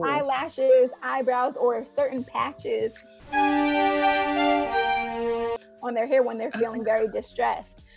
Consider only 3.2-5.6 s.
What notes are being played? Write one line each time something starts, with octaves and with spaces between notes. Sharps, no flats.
D4 G4 G#5
G5
G5
F5
A#3 G5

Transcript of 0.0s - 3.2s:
out eyelashes, eyebrows, or certain patches